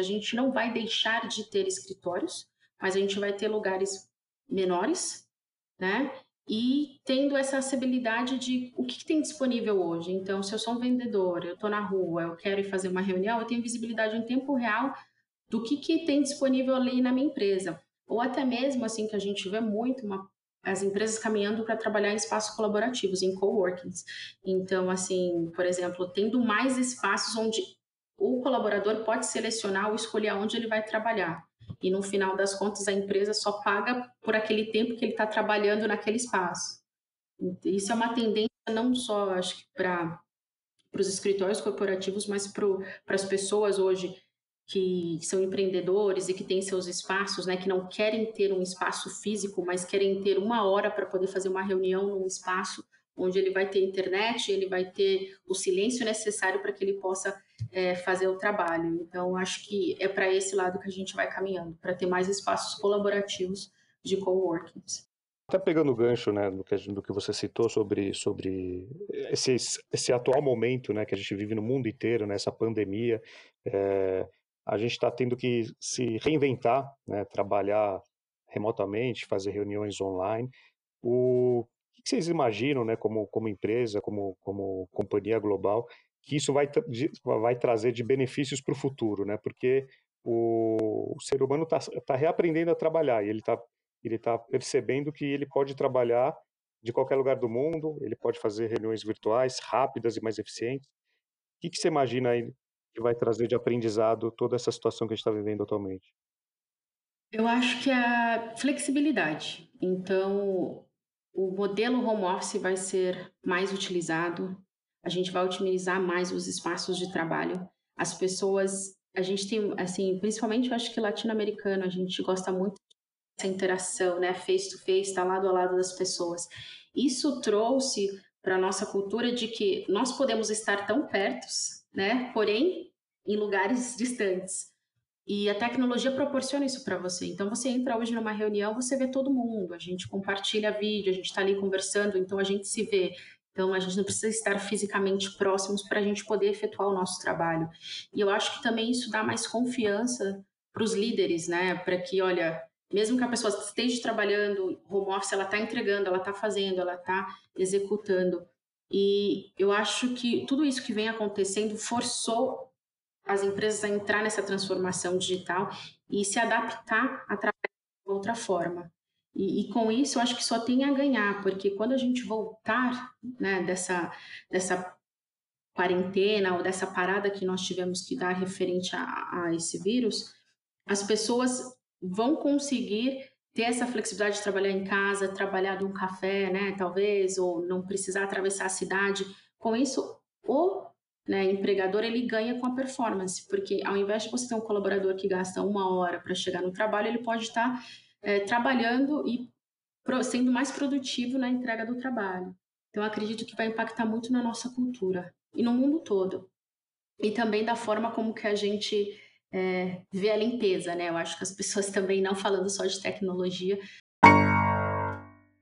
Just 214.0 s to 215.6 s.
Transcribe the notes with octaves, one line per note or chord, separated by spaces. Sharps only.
G1 A#5 C#6 C#7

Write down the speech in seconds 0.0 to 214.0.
a gente não vai deixar de ter escritórios, mas a gente vai ter lugares menores, né? E tendo essa acessibilidade de o que, que tem disponível hoje. Então, se eu sou um vendedor, eu estou na rua, eu quero ir fazer uma reunião, eu tenho visibilidade em tempo real do que, que tem disponível ali na minha empresa. Ou até mesmo, assim, que a gente vê muito uma, as empresas caminhando para trabalhar em espaços colaborativos, em coworkings. Então, assim, por exemplo, tendo mais espaços onde o colaborador pode selecionar ou escolher aonde ele vai trabalhar e no final das contas a empresa só paga por aquele tempo que ele está trabalhando naquele espaço. Isso é uma tendência não só, acho que para os escritórios corporativos, mas para as pessoas hoje que são empreendedores e que têm seus espaços, né, que não querem ter um espaço físico, mas querem ter uma hora para poder fazer uma reunião num espaço onde ele vai ter internet, ele vai ter o silêncio necessário para que ele possa é, fazer o trabalho. Então, acho que é para esse lado que a gente vai caminhando, para ter mais espaços colaborativos de coworkings. Até pegando o gancho né, do, que, do que você citou sobre, sobre esse, esse atual momento né, que a gente vive no mundo inteiro, né, pandemia, é, a gente está tendo que se reinventar, né, trabalhar remotamente, fazer reuniões online. O que vocês imaginam, né, como, como empresa, como, como companhia global, que isso vai, vai trazer de benefícios para o futuro, né? Porque o, o ser humano está tá reaprendendo a trabalhar e ele está ele tá percebendo que ele pode trabalhar de qualquer lugar do mundo, ele pode fazer reuniões virtuais rápidas e mais eficientes. O que, que você imagina aí que vai trazer de aprendizado toda essa situação que a gente está vivendo atualmente? Eu acho que é a flexibilidade. Então, o modelo home office vai ser mais utilizado, a gente vai otimizar mais os espaços de trabalho. As pessoas, a gente tem, assim, principalmente eu acho que latino-americano, a gente gosta muito dessa interação, né, face to face, tá lado a lado das pessoas. Isso trouxe para a nossa cultura de que nós podemos estar tão pertos, né, porém em lugares distantes. E a tecnologia proporciona isso para você. Então, você entra hoje numa reunião, você vê todo mundo, a gente compartilha vídeo, a gente está ali conversando, então a gente se vê. Então, a gente não precisa estar fisicamente próximos para a gente poder efetuar o nosso trabalho. E eu acho que também isso dá mais confiança para os líderes, né? Para que, olha, mesmo que a pessoa esteja trabalhando home office, ela está entregando, ela está fazendo, ela está executando. E eu acho que tudo isso que vem acontecendo forçou as empresas a entrar nessa transformação digital e se adaptar a trabalhar de outra forma. E, e, com isso, eu acho que só tem a ganhar, porque quando a gente voltar né, dessa, dessa quarentena ou dessa parada que nós tivemos que dar referente a, a esse vírus, as pessoas vão conseguir ter essa flexibilidade de trabalhar em casa, trabalhar de um café, né, talvez, ou não precisar atravessar a cidade. Com isso, o né, empregador ele ganha com a performance, porque ao invés de você ter um colaborador que gasta uma hora para chegar no trabalho, ele pode estar é, trabalhando e sendo mais produtivo na entrega do trabalho. Então, acredito que vai impactar muito na nossa cultura e no mundo todo. E também da forma como que a gente é, vê a limpeza, né? Eu acho que as pessoas também, não falando só de tecnologia,